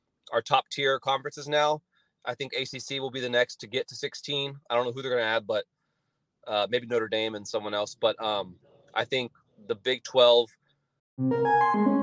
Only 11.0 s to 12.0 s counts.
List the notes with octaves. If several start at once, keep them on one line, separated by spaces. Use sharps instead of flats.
C3
A#4
G#5
C6
G#3
C#4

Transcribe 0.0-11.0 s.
are top tier conferences now. I think ACC will be the next to get to 16. I don't know who they're going to add, but uh, maybe Notre Dame and someone else. But um, I think the Big 12,